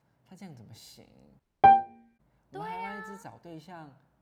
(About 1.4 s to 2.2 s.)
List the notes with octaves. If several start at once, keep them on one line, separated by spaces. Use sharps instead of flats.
G5